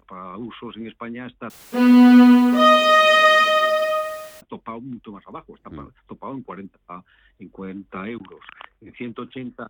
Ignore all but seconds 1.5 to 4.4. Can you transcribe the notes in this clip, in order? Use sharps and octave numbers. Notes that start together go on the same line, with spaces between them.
B3
D#5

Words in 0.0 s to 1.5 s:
para usos en España está